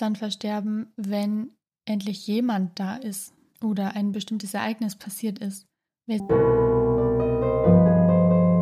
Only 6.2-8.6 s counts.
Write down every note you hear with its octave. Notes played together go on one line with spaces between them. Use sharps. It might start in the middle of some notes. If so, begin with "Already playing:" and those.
Already playing: G3
C2 B2 B3
D5
D#5
C5
G2 F3 B3 B4
G#4
C5
C5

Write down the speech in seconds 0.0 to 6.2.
dann versterben, wenn endlich jemand da ist oder ein bestimmtes Ereignis passiert ist. Wir